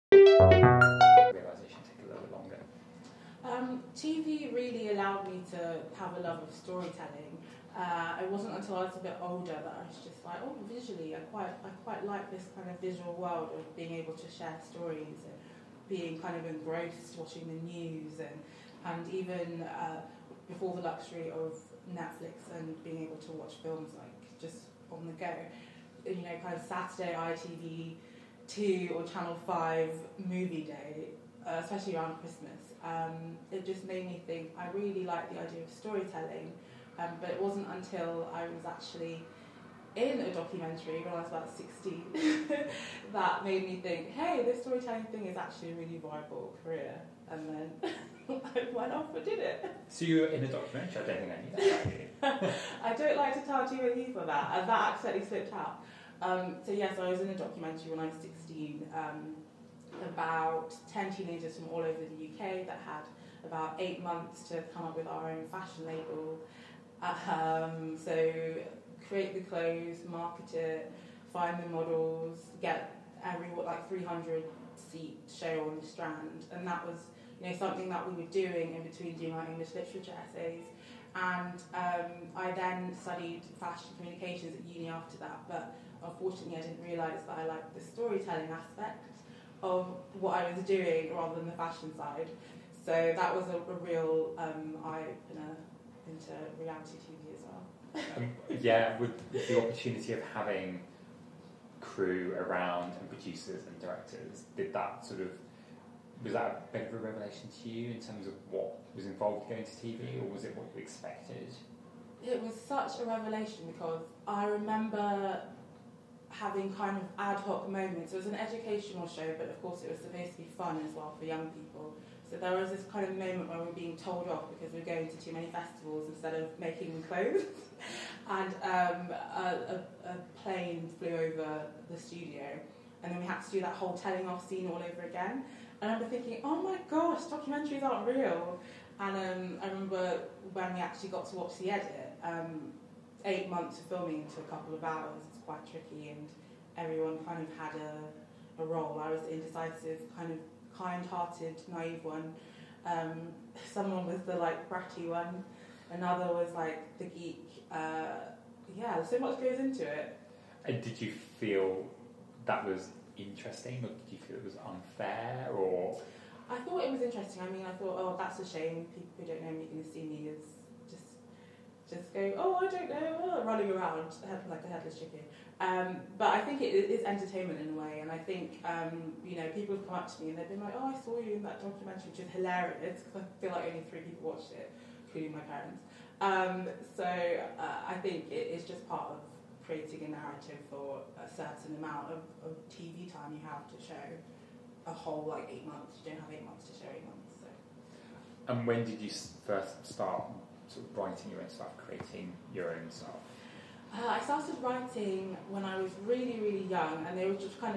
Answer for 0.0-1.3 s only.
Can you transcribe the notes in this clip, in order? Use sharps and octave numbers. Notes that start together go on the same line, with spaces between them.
G4
E5
F#2
F#4
B2
F6
F#5
B4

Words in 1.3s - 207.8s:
realization take a little bit longer? Um, TV really allowed me to have a love of storytelling. Uh, it wasn't until I was a bit older that I was just like, oh, visually, I quite, I quite like this kind of visual world of being able to share stories and being kind of engrossed watching the news and, and even uh, before the luxury of Netflix and being able to watch films like just on the go. You know, kind of Saturday ITV two or Channel Five movie day, uh, especially around Christmas. Um, it just made me think. I really like the idea of storytelling, um, but it wasn't until I was actually in a documentary when I was about 16 that made me think, hey, this storytelling thing is actually a really viable career. And then I went off and did it. So you were in a documentary. I don't think I knew that. I don't like to tell too many people that, and that accidentally slipped out. Um, so yes, I was in a documentary when I was 16 um, about 10 teenagers from all over the UK that had about eight months to come up with our own fashion label. Um, so create the clothes, market it, find the models, get every what like 300 seat show on the Strand, and that was you know something that we were doing in between doing our English literature essays. And um, I then studied fashion communications at uni after that, but unfortunately I didn't realise that I liked the storytelling aspect of what I was doing rather than the fashion side. So that was a, a real um, eye opener into reality TV as well. Um, yeah, with, the opportunity of having crew around and producers and directors, did that sort of was that a bit of a revelation to you in terms of what was involved going to TV, or was it what you expected? It was such a revelation because I remember having kind of ad hoc moments. It was an educational show, but of course it was supposed to be fun as well for young people. So there was this kind of moment where we were being told off because we were going to too many festivals instead of making clothes. and um, a, a, a plane flew over the studio, and then we had to do that whole telling off scene all over again. And I remember thinking, oh my gosh, documentaries aren't real. And um, I remember when we actually got to watch the edit, um, eight months of filming into a couple of hours, it's quite tricky, and everyone kind of had a, a role. I was the indecisive, kind of kind-hearted, naive one. Um, someone was the like bratty one. Another was like the geek. Uh, yeah, so much goes into it. And did you feel that was interesting, or did you feel it was unfair, or I thought it was interesting. I mean, I thought, oh, that's a shame. People who don't know me are going to see me as just, just go, oh, I don't know, oh, running around like a headless chicken. Um, but I think it is entertainment in a way, and I think, um, you know, people have come up to me and they've been like, oh, I saw you in that documentary, which is hilarious because I feel like only three people watched it, including my parents. Um, so uh, I think it is just part of creating a narrative for a certain amount of, of TV time you have to show a whole like eight months. You don't have eight months to show eight months. So and when did you first start sort of writing your own stuff, creating your own stuff? uh, I started writing when I was really really young, and they were just kind